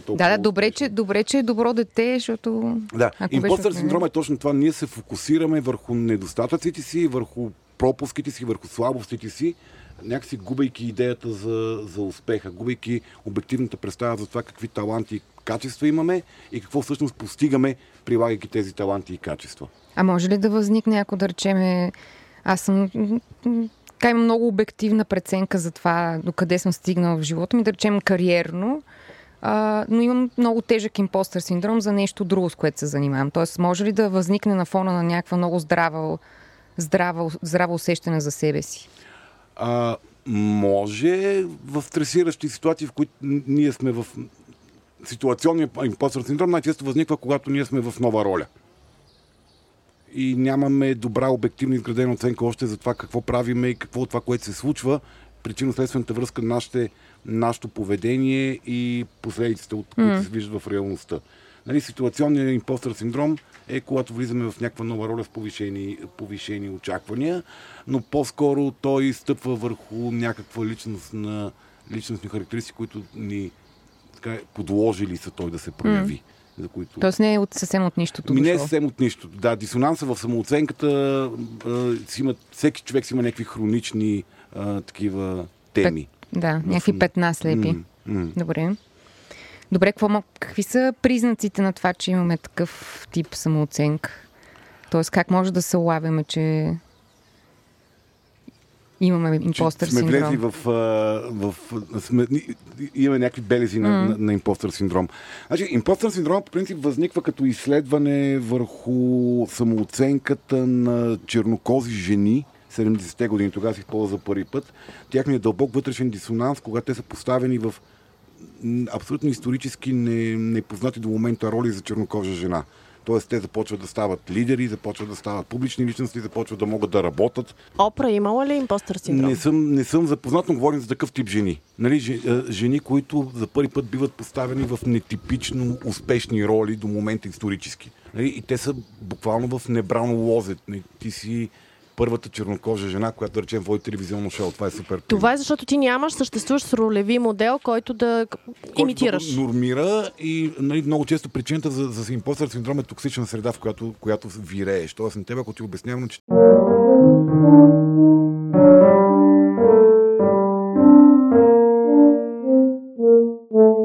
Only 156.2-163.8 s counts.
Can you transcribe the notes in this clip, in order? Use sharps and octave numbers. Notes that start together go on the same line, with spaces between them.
F#3 A#3
G3
A#3
C4
D#3
D#3
D4
D#4
F#3 D4
G3
D4
A#3
A3
G3
C4 D4
A#3
D4
C4
A#3
A3